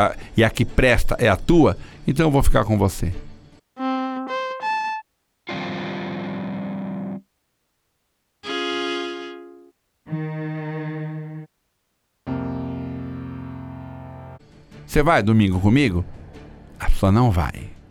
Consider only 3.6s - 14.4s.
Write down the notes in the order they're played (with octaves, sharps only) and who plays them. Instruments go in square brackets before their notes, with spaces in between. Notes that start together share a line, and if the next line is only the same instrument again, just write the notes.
[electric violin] C4
C5
A5
[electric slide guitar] D#3 F3 G3 C4 D4 F4
[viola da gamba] C#4 F4 G#4
[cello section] D#3
[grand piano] C2 F2 A#3